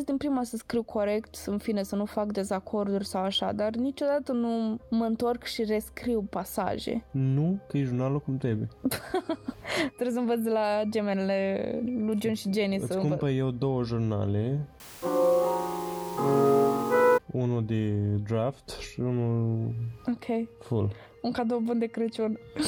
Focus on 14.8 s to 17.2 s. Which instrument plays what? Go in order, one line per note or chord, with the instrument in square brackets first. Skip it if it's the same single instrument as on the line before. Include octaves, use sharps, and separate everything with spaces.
[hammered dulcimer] F3 F#3 D4
G#4 A#5
[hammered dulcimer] F#2 A#2 G#4 [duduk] C#3
[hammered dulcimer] A4 E5 [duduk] B4